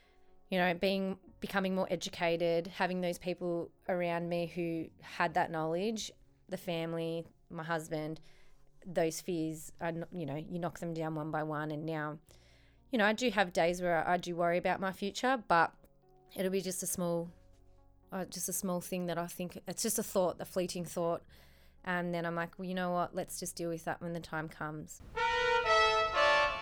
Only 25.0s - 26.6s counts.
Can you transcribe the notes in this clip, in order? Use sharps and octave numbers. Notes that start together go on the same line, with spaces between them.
A#4 B4
A4 E5
D4 F4 C#5 D5 E5 A5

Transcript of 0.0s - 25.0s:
you know, being becoming more educated, having those people around me who had that knowledge, the family, my husband, those fears, are, you know, you knock them down one by one. And now, you know, I do have days where I do worry about my future, but it'll be just a small, uh, just a small thing that I think it's just a thought, a fleeting thought. And then I'm like, well, you know what? Let's just deal with that when the time comes.